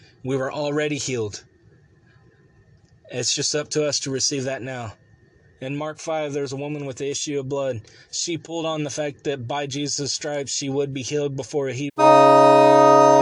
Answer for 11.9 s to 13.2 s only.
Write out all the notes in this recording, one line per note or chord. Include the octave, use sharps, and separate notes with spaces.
C#3 D#4 D#6